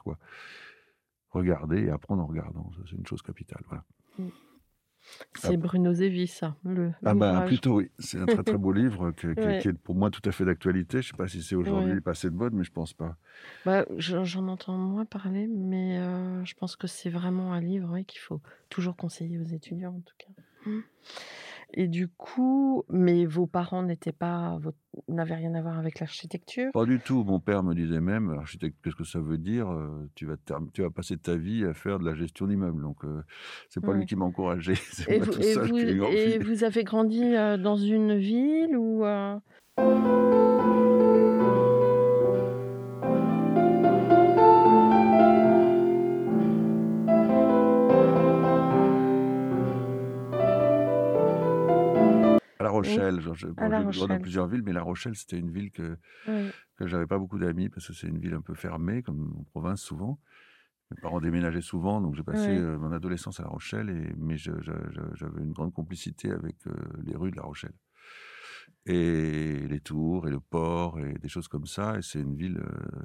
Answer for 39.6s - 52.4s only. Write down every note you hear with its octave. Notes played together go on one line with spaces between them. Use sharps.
A2 F3 C4 C5
B4
A4
A2 F3 B4
A4
A4
B2 G3 B4
B4
B2 G3
A2 E3 G3 C4 C5
D4 D5
F4 F5
B2 G3 F4 F5
F4 F5
A4 A5
A2 F3 A4 A5
G4 G5
E5
F4 F5
C3 F3
A2 E3 G3
A2 G3 E4 E5
C4 C5
B4
C3 E3 G3 C4 C5
C4 C5
C4 C5
C3 G3
B2 G3
B2 D5
G3 E5
D4 D5
D4 D5
B4
C3 E3 G3 A4
B4
F4 F5
A2 G3 E4 E5
D4 D5